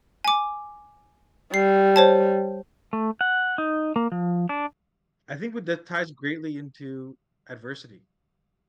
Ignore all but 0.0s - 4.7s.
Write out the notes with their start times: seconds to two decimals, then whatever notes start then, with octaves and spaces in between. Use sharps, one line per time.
0.25 G#5 D6
1.54 G3 C7
1.96 C5 C#5 A5
2.93 A3
3.21 F#5
3.58 D#4
3.96 A#3
4.12 F3
4.49 D4